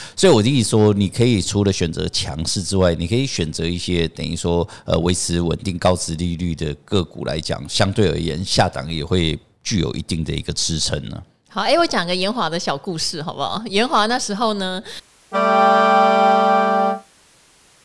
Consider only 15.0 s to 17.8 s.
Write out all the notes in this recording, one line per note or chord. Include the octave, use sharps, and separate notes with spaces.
G3 A3 G4 D5 G5